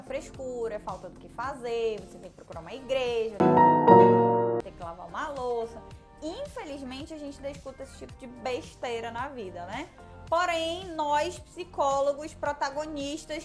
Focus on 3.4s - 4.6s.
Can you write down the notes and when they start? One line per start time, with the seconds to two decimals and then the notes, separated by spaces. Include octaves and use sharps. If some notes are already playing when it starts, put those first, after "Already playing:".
Already playing: G#2 D#3 F#3 B3 E4 A5
3.57 A#5
3.87 A#2 F#3 A#3 A#5